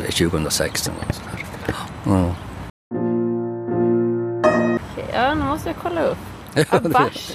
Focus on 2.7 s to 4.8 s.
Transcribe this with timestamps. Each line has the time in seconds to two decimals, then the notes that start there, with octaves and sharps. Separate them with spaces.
2.91 A#2 F3
3.68 A#2 F3
4.44 A#2 F3 D#5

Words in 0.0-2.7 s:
2006 eller något sånt där. Ja.